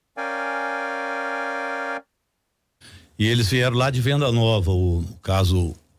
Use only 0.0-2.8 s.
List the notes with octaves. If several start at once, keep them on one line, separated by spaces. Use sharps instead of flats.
C#4 A#4 D5 F5 G5 G#5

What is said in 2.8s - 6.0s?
E eles vieram lá de Venda Nova, o, no caso, o